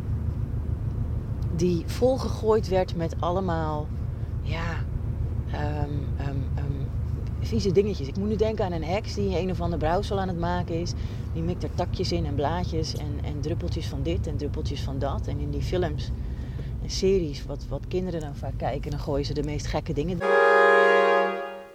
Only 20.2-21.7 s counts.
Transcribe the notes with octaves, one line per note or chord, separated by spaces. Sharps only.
G3 F4 G#4 A#4 C#5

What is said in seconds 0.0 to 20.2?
Die volgegooid werd met allemaal, ja, um, um, um, vieze dingetjes. Ik moet nu denken aan een heks die een of ander brouwsel aan het maken is. Die mikt er takjes in en blaadjes en, en druppeltjes van dit en druppeltjes van dat. En in die films en series, wat, wat kinderen dan vaak kijken, dan gooien ze de meest gekke dingen